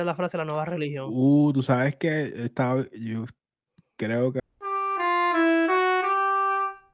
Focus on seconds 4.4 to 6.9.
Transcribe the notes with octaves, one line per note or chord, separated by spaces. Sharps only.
G4
F4
E4
F#4
G4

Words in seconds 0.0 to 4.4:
la frase la nueva religión. Uh, tú sabes que estaba, yo creo que